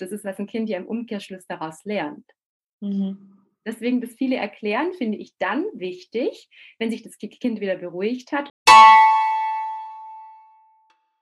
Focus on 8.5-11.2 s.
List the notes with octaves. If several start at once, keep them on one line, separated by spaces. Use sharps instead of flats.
A5 B5 C#6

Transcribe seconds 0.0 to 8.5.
Das ist, was ein Kind ja im Umkehrschluss daraus lernt. Mhm. Deswegen das viele erklären, finde ich dann wichtig, wenn sich das Kind wieder beruhigt hat